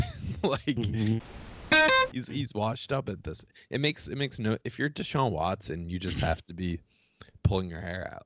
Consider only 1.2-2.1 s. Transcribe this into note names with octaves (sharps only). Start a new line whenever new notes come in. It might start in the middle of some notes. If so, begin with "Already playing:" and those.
D#4
C5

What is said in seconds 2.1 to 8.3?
he's he's washed up at this. It makes it makes no if you're Deshaun Watson, you just have to be pulling your hair out.